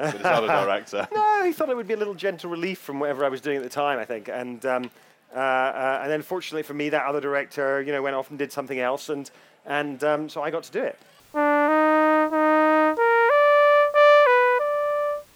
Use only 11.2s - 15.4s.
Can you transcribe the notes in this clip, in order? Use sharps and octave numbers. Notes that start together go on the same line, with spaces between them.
D4
D#4
D#4
A#4
D5
D5
B4
D5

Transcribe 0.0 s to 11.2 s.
with this other director? No, he thought it would be a little gentle relief from whatever I was doing at the time, I think. And, um, uh, uh, and then fortunately for me, that other director, you know, went off and did something else. And, and um, so I got to do it.